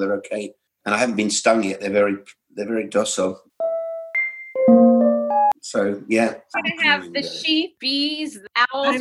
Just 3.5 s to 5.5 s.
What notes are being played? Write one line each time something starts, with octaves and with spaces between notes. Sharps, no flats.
E5
C7
C5
A#3
D5
G#5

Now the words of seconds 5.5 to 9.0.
So yeah, We're going to have the sheep, bees, the owls.